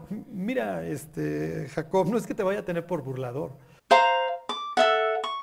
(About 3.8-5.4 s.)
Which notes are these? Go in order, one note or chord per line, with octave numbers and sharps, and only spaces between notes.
C5 F5 A#5
D6
A4 E5 F#5
C#6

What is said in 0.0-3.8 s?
Mira, este, Jacob, no es que te vaya a tener por burlador,